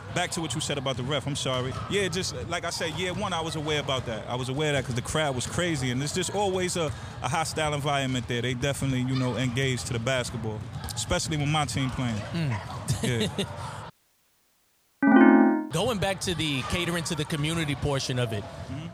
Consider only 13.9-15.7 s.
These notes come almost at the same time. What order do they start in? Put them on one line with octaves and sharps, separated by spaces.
C#4 A3 C4 F4 D#4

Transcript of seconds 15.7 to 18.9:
Going back to the catering to the community portion of it, mm-hmm.